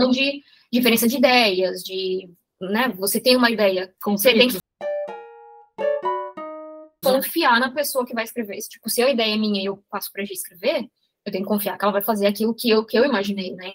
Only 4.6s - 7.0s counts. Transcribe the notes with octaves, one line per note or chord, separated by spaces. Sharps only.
D5 G5
A#4 G#5
A4 C#5 D5
F#4 D5 B5
D#4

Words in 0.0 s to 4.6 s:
de diferença de ideias, de né, você tem uma ideia, você tem que né?